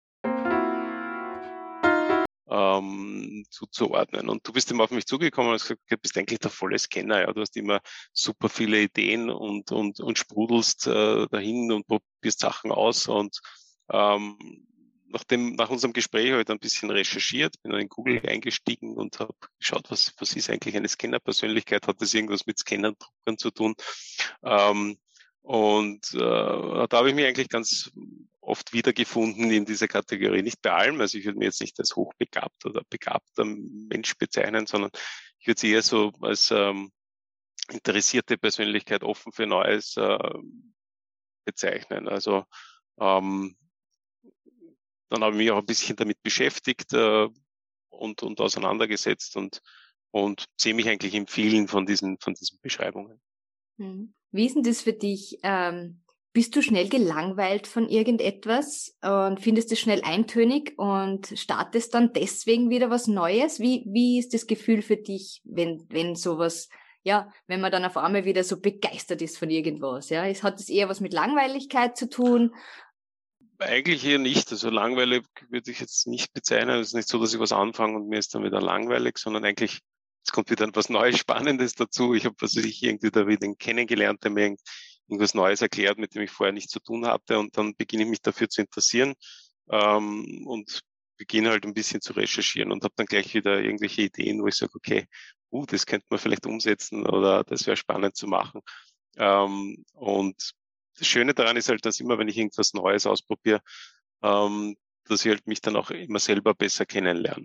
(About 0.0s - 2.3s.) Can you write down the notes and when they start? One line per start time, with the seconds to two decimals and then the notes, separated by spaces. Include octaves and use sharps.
0.24 A#3 C4
0.45 F4
0.50 E4 F#4
1.83 D#4 F4
2.09 E4 F#4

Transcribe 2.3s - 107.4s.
ähm, zuzuordnen. Und du bist immer auf mich zugekommen und hast gesagt, du bist eigentlich der volle Scanner, ja. Du hast immer super viele Ideen und, und, und sprudelst äh, dahin und probierst Sachen aus. Und ähm, nach, dem, nach unserem Gespräch habe ich dann ein bisschen recherchiert, bin in Google eingestiegen und habe geschaut, was, was ist eigentlich eine Scanner-Persönlichkeit? Hat das irgendwas mit Scannern, zu tun? Ähm, und äh, da habe ich mich eigentlich ganz oft wiedergefunden in dieser Kategorie. Nicht bei allem, also ich würde mir jetzt nicht als hochbegabt oder begabter Mensch bezeichnen, sondern ich würde sie eher so als ähm, interessierte Persönlichkeit offen für Neues äh, bezeichnen. Also ähm, dann habe ich mich auch ein bisschen damit beschäftigt äh, und, und auseinandergesetzt und, und sehe mich eigentlich in vielen von diesen, von diesen Beschreibungen. Hm. Wie ist denn das für dich? Ähm, bist du schnell gelangweilt von irgendetwas und findest es schnell eintönig und startest dann deswegen wieder was Neues? Wie, wie ist das Gefühl für dich, wenn, wenn sowas, ja, wenn man dann auf einmal wieder so begeistert ist von irgendwas? Ja, es hat es eher was mit Langweiligkeit zu tun? Eigentlich eher nicht. Also langweilig würde ich jetzt nicht bezeichnen. Es ist nicht so, dass ich was anfange und mir ist dann wieder langweilig, sondern eigentlich es kommt wieder etwas Neues, Spannendes dazu. Ich habe was ich irgendwie da wieder kennengelernt, der mir irgendwas Neues erklärt, mit dem ich vorher nichts zu tun hatte. Und dann beginne ich mich dafür zu interessieren ähm, und beginne halt ein bisschen zu recherchieren und habe dann gleich wieder irgendwelche Ideen, wo ich sage, okay, uh, das könnte man vielleicht umsetzen oder das wäre spannend zu machen. Ähm, und das Schöne daran ist halt, dass immer, wenn ich irgendwas Neues ausprobiere, ähm, dass ich halt mich dann auch immer selber besser kennenlerne.